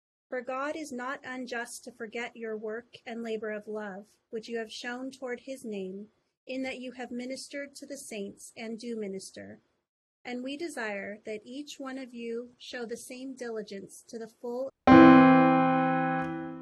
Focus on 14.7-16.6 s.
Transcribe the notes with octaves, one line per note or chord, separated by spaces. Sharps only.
E3 C4